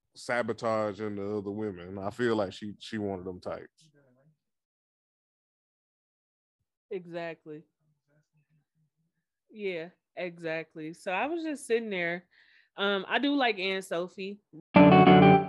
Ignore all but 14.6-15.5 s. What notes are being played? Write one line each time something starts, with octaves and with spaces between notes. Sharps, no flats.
F#2 D3 D4
F#4
F#2 D3 F#4
G4